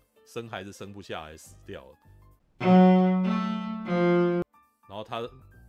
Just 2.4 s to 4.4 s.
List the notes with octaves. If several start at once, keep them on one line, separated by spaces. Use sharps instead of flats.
F#3
A3
F3